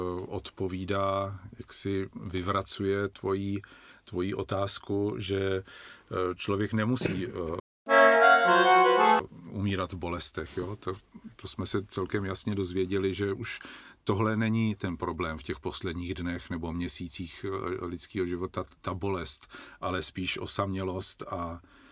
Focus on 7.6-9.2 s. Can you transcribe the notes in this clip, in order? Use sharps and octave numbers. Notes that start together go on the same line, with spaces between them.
A#3 C#4 E5
F5 F#5
F3 F#3 C5
F#4
B4
A3 G#4 A4